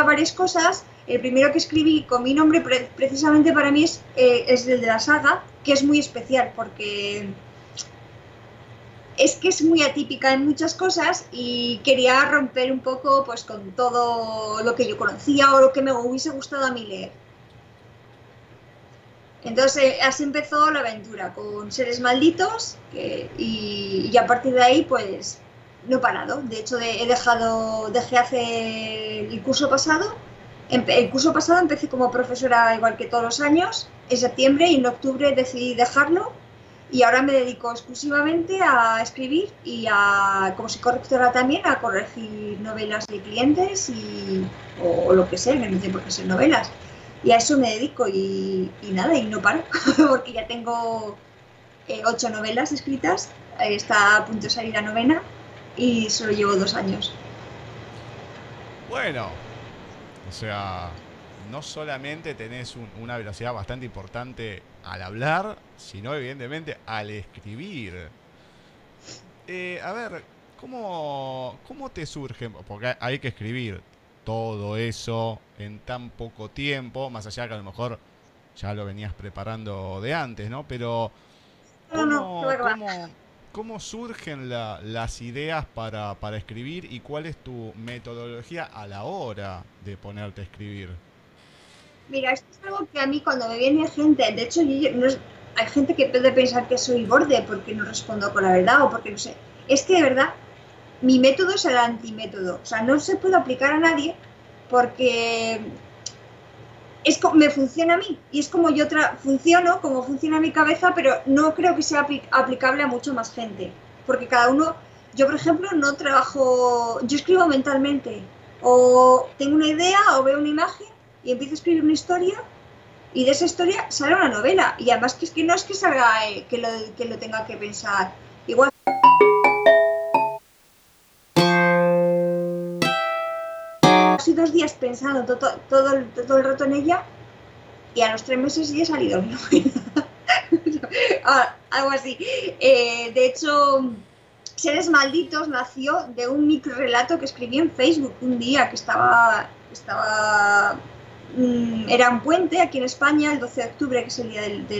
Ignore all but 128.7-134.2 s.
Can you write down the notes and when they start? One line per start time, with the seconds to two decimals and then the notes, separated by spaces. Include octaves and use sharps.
128.87 G5
129.04 B5
129.21 G#4
129.44 G#5
129.66 E5
130.14 A5
131.36 F3 C5 C#6
132.82 E5 G5
133.83 F#3 D#4 G#4 D6